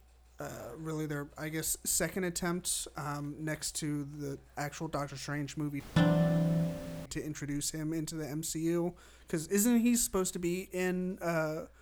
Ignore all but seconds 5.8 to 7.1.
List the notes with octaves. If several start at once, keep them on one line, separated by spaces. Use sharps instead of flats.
E3 F#3 C4 D4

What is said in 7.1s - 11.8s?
to introduce him into the MCU. Because isn't he supposed to be in uh,